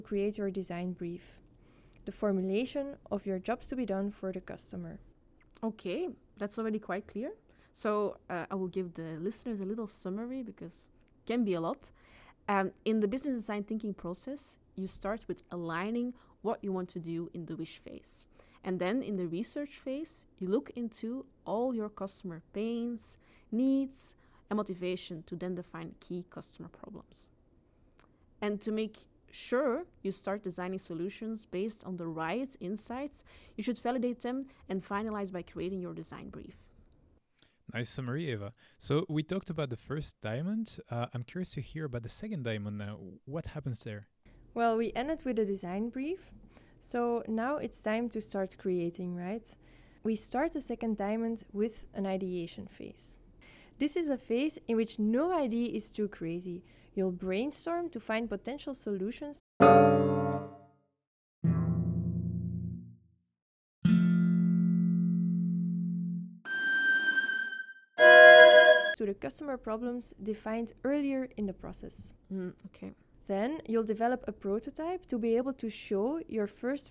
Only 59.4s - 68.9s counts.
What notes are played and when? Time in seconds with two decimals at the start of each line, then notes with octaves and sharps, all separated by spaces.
59.60 G2 C#3 A4 C#5 F5 D#6
61.44 F2 A#2 E3
63.85 F3 A3
66.48 G6
67.99 F4 B4 D#5 G#6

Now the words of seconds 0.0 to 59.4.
create your design brief, the formulation of your jobs to be done for the customer. Okay, that's already quite clear. So uh, I will give the listeners a little summary because it can be a lot. Um, in the business design thinking process, you start with aligning what you want to do in the wish phase. And then in the research phase, you look into all your customer pains, needs, and motivation to then define key customer problems. And to make sure you start designing solutions based on the right insights, you should validate them and finalize by creating your design brief. Nice summary, Eva. So we talked about the first diamond. Uh, I'm curious to hear about the second diamond now. What happens there? Well, we ended with a design brief. So now it's time to start creating, right? We start the second diamond with an ideation phase. This is a phase in which no idea is too crazy. You'll brainstorm to find potential solutions